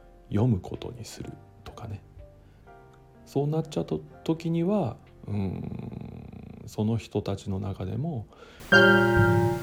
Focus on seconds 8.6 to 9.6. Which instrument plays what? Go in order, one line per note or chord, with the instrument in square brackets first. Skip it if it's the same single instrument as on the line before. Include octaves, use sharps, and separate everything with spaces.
[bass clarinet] A#2 [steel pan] G3 C#5 F5 [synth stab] F6 G6
[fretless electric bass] G#2 C#3 F3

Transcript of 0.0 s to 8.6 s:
読むことにするとかね。そうなっちゃった時にはうんその人たちの中でも